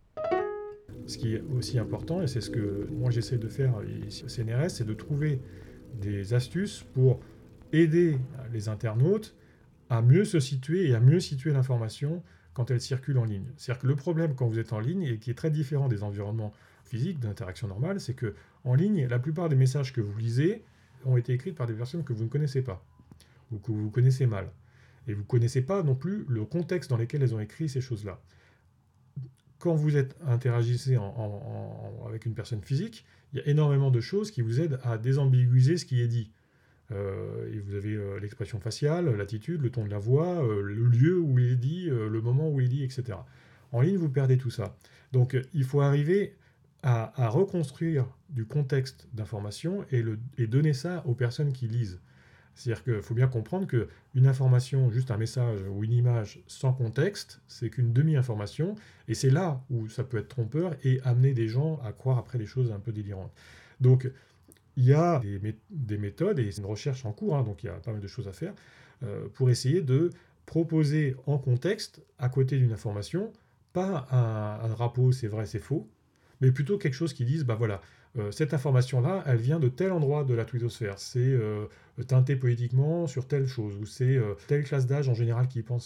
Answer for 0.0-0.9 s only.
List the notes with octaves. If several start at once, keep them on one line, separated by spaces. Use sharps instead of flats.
D#5
E5
F#4
G#4